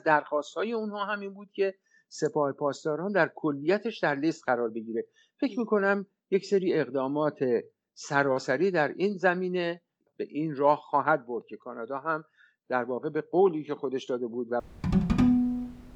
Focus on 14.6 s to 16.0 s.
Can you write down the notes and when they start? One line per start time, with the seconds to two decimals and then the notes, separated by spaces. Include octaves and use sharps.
14.84 F3
14.92 F#3
15.01 F3
15.10 A#3
15.18 B3